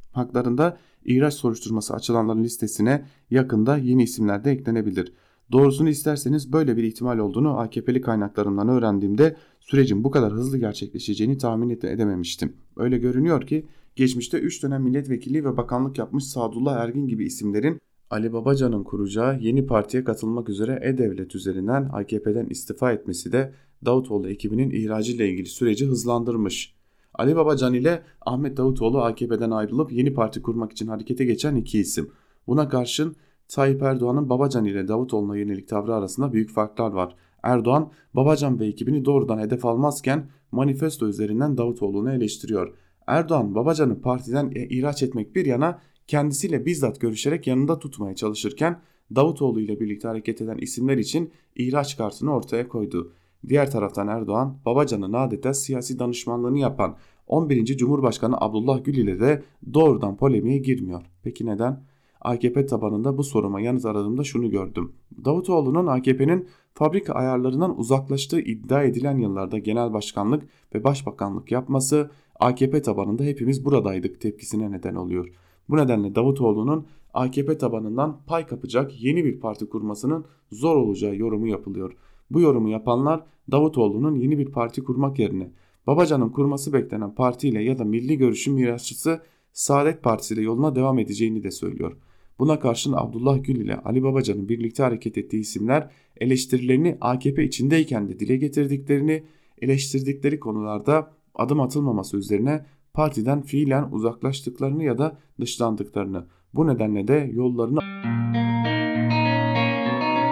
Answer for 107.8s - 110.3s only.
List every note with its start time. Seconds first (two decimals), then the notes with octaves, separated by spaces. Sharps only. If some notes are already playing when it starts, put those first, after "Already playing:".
Already playing: G3
108.04 A#2
108.34 A#3
108.64 A#3 D#4
108.95 A#2
109.10 D#4
109.25 C#4
109.55 A#3 C#4
109.86 B2
110.01 D#4
110.16 C#4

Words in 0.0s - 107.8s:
Haklarında ihraç soruşturması açılanların listesine yakında yeni isimler de eklenebilir. Doğrusunu isterseniz böyle bir ihtimal olduğunu AKP'li kaynaklarımdan öğrendiğimde sürecin bu kadar hızlı gerçekleşeceğini tahmin edememiştim. Öyle görünüyor ki geçmişte 3 dönem milletvekili ve bakanlık yapmış Sadullah Ergin gibi isimlerin Ali Babacan'ın kuracağı yeni partiye katılmak üzere E-Devlet üzerinden AKP'den istifa etmesi de Davutoğlu ekibinin ihracı ile ilgili süreci hızlandırmış. Ali Babacan ile Ahmet Davutoğlu AKP'den ayrılıp yeni parti kurmak için harekete geçen iki isim. Buna karşın Tayyip Erdoğan'ın Babacan ile Davutoğlu'na yönelik tavrı arasında büyük farklar var. Erdoğan, Babacan ve ekibini doğrudan hedef almazken manifesto üzerinden Davutoğlu'nu eleştiriyor. Erdoğan, Babacan'ı partiden ihraç etmek bir yana kendisiyle bizzat görüşerek yanında tutmaya çalışırken Davutoğlu ile birlikte hareket eden isimler için ihraç kartını ortaya koydu. Diğer taraftan Erdoğan, Babacan'ın adeta siyasi danışmanlığını yapan 11. Cumhurbaşkanı Abdullah Gül ile de doğrudan polemiğe girmiyor. Peki neden? AKP tabanında bu soruma yanıt aradığımda şunu gördüm. Davutoğlu'nun AKP'nin fabrika ayarlarından uzaklaştığı iddia edilen yıllarda genel başkanlık ve başbakanlık yapması AKP tabanında hepimiz buradaydık tepkisine neden oluyor. Bu nedenle Davutoğlu'nun AKP tabanından pay kapacak yeni bir parti kurmasının zor olacağı yorumu yapılıyor. Bu yorumu yapanlar Davutoğlu'nun yeni bir parti kurmak yerine Babacan'ın kurması beklenen partiyle ya da milli görüşün mirasçısı Saadet Partisi ile yoluna devam edeceğini de söylüyor. Buna karşın Abdullah Gül ile Ali Babacan'ın birlikte hareket ettiği isimler eleştirilerini AKP içindeyken de dile getirdiklerini, eleştirdikleri konularda adım atılmaması üzerine partiden fiilen uzaklaştıklarını ya da dışlandıklarını, bu nedenle de yollarını